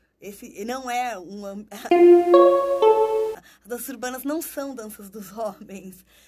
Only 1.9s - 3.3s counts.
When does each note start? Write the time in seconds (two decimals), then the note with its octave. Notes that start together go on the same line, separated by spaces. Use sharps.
1.91 F4
2.34 C#5
2.82 A4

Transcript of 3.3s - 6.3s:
as danças urbanas não são danças dos homens,